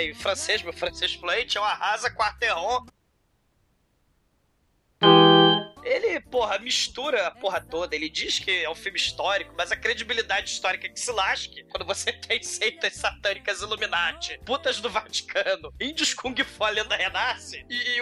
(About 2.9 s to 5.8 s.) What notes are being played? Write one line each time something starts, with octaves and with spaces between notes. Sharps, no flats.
E3 G#3 G4 G6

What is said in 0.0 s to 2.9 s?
Em francês, meu francês fluente é um arrasa quarteron.